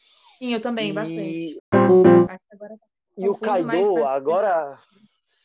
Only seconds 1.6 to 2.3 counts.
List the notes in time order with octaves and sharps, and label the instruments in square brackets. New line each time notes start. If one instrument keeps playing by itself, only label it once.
[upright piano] A#2 G3 C4
[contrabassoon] F#3
[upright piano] A#2 G3 C4 [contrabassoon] F3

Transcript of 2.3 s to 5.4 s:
Acho que agora tá e o Kaido, agora.